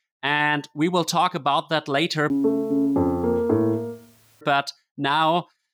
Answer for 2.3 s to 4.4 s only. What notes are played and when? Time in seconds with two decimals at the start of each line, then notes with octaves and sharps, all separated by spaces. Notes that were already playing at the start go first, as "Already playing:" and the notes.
Already playing: C#3
2.44 A3
2.70 C#3
2.96 F2
3.23 A#3
3.49 A2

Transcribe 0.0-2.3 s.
And we will talk about that later.